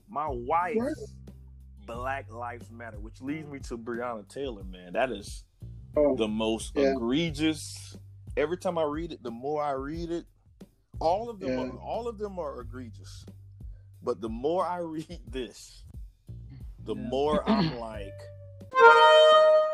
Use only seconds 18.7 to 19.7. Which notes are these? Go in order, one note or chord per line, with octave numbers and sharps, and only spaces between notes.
C5
A#4
D#5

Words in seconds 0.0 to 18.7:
My wife's black lives matter, which leads me to Breonna Taylor, man. That is oh, the most yeah. egregious. Every time I read it, the more I read it, all of them yeah. are, all of them are egregious. But the more I read this, the yeah. more I'm like,